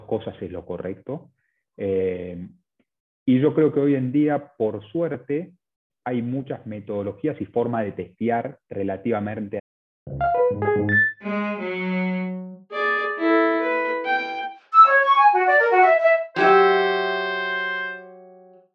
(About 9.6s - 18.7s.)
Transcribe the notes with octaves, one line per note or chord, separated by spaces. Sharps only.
C#2
F5
B4
G#2
G#4
G#2
A6
G#3
F#3
G#4 D5
E4 A4
B4
G5
E6
C#5
C#6
G#5
F#4
D5
A#4
F#4
E5
E5
F#3 G4 C5 E5